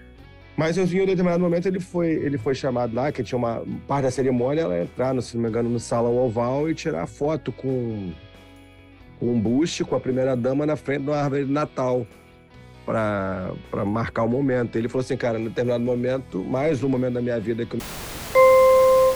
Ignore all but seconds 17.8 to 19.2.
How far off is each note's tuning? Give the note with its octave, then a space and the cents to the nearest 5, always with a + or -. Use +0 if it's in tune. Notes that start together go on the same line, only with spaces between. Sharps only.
C5 -5 C6 +0